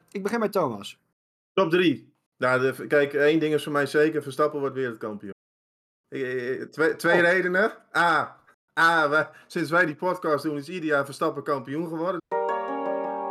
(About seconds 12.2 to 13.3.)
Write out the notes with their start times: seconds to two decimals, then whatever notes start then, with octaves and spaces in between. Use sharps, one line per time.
12.31 G3 A#4
12.49 A#3 C#5
12.68 C#4
12.86 G3
13.04 G3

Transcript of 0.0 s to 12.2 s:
Ik begin met Thomas. Top 3. Nou, de- kijk, één ding is voor mij zeker. Verstappen wordt wereldkampioen. Twee, twee Oh. redenen. A. A wij- sinds wij die podcast doen is ieder jaar Verstappen kampioen geworden.